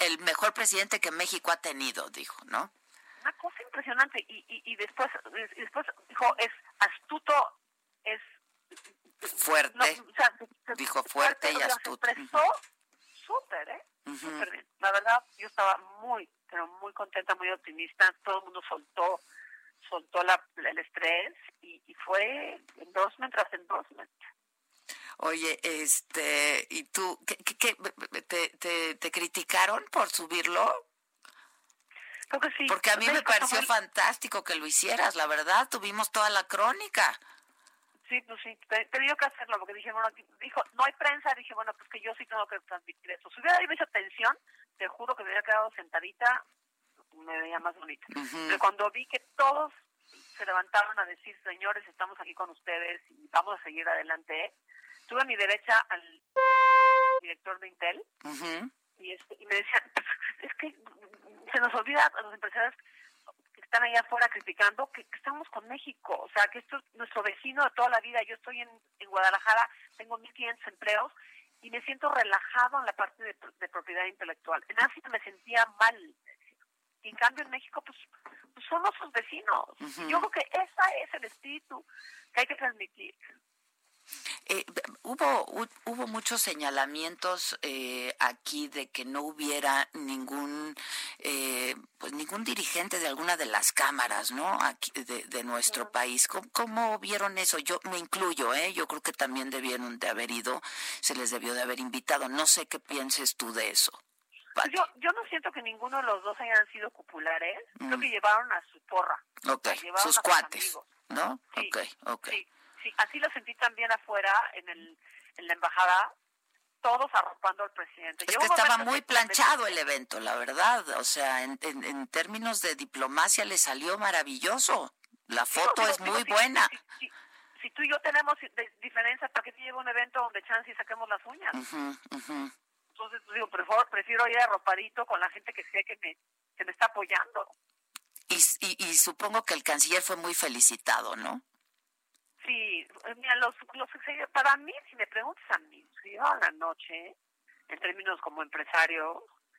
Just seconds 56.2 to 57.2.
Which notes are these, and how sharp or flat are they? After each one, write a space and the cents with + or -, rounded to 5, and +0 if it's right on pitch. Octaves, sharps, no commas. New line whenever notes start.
C5 +0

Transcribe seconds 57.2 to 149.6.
director de Intel y, este, y me decían, pues, es que se nos olvida a los empresarios que están allá afuera criticando, que, estamos con México, o sea, que esto es nuestro vecino de toda la vida. Yo estoy en, en Guadalajara, tengo 1.500 empleos y me siento relajado en la parte de, propiedad intelectual. En África me sentía mal. Y en cambio en México, pues, pues somos sus vecinos. Yo creo que ese es el espíritu que hay que transmitir. Eh, hubo hubo muchos señalamientos eh, aquí de que no hubiera ningún eh, pues ningún dirigente de alguna de las cámaras no aquí de, nuestro país. ¿Cómo, vieron eso yo me incluyo eh yo creo que también debieron de haber ido se les debió de haber invitado. No sé qué pienses tú de eso pues yo yo no siento que ninguno de los dos hayan sido populares. Creo mm. que llevaron a su porra. Okay. sus cuates no sí, okay okay sí, así lo sentí también afuera en, el, en la embajada, todos arropando al presidente. Es que estaba muy planchado el evento, la verdad. O sea, en, en, términos de diplomacia le salió maravilloso. La foto es muy buena. Si, tú y yo tenemos diferencia, ¿para qué te llevo un evento donde chance y saquemos las uñas? Entonces, digo, prefiero, prefiero ir arropadito con la gente que sé que me, que me está apoyando. Y, y, y supongo que el canciller fue muy felicitado, ¿no? Sí, mira, los, los para mí, si me preguntas a mí, si a la noche, en términos como empresario,